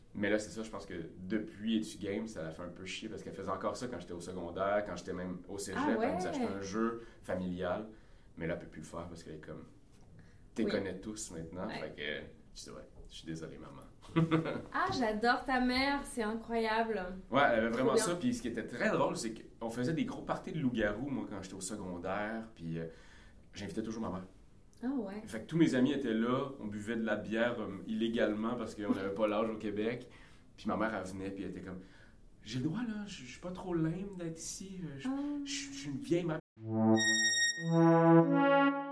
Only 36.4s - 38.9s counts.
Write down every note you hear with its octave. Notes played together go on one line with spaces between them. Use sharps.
A2
A#6
E3
C#4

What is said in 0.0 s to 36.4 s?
Mais là, c'est ça, je pense que depuis Etu Game, ça l'a fait un peu chier parce qu'elle faisait encore ça quand j'étais au secondaire, quand j'étais même au cégep, Ah ouais? elle nous achetait un jeu familial. Mais là, elle peut plus le faire parce qu'elle est comme. T'es Oui. connais tous maintenant. Ouais. Fait que. Je dis, ouais, je suis désolé, maman. Ah, j'adore ta mère, c'est incroyable. Ouais, elle avait vraiment ça. Puis ce qui était très drôle, c'est qu'on faisait des gros parties de loup-garou, moi, quand j'étais au secondaire. Puis euh, j'invitais toujours ma mère. Ah ouais. Fait que tous mes amis étaient là, on buvait de la bière euh, illégalement parce qu'on n'avait pas l'âge au Québec. Puis ma mère, elle venait, puis elle était comme J'ai le droit, là, je suis pas trop lame d'être ici. euh, Je Ah. je- suis une vieille mère.